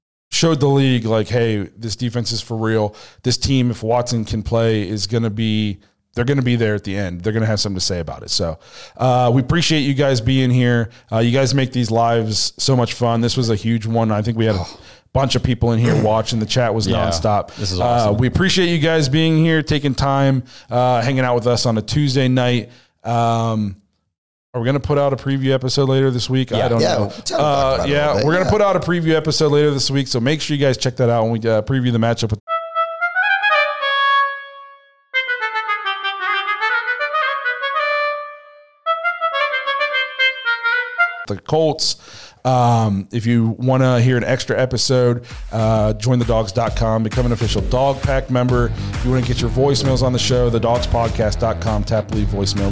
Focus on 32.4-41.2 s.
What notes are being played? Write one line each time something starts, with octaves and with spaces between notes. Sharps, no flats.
E5
E5
F5
F#5
G#5
G5
G#5
D#5
D5
C#5
C5
B4
A4
A4
G#4
G4
G4
F#4
G#4
G4
G#4
A4
B4
A#4
B4
D5
D#5
C5
C#5
B4
C#5
D#5
D5
E5
F5
E5
C#5
D5
C5
C#5
D5
C5
C5
A#4
A#4
B4
F5